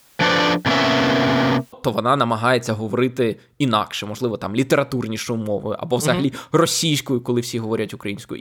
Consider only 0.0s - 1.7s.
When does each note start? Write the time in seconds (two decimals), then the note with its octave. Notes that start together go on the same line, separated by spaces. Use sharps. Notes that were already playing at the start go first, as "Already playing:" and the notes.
0.20 F3 D4 A4 B4 C5 D5
0.66 C3 G3 A#3 B3 C#4 E5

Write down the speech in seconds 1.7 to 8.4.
то вона намагається говорити інакше, можливо, там літературнішою мовою, або взагалі mm-hmm. російською, коли всі говорять українською.